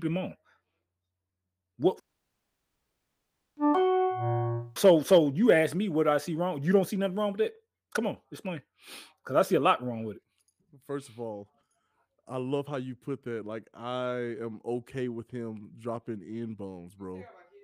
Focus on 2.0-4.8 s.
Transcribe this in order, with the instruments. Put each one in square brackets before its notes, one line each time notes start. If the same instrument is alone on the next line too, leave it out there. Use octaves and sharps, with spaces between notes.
[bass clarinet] D4
[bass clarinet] F#4 [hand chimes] F#5 C#6
[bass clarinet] A#2